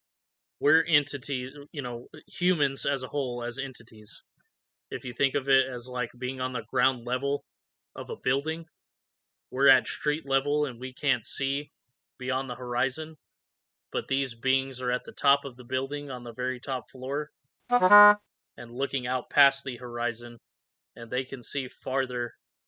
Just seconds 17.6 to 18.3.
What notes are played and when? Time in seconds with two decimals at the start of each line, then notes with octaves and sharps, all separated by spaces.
17.71 B3
17.80 F#3
17.90 G#3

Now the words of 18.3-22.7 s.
and looking out past the horizon and they can see farther